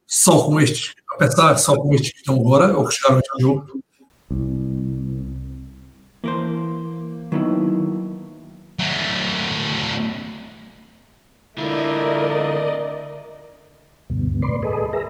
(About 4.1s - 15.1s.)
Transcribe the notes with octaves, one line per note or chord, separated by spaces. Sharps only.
C2
E3 A#3 A#4 C5
D#3 F#3 B3 E4
F#3 A3
D3 A3 E4 F4 A#4 D5 D#5
D2 G2 B2
A2 B4 D5 C6
G#4 A4 B4 D#5
G#4 A#4 B4 E5 A#5